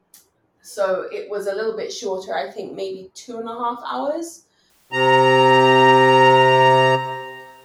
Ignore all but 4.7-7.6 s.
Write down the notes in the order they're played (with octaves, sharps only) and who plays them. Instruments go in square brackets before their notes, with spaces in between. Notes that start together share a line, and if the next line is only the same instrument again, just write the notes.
[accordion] C3 A#5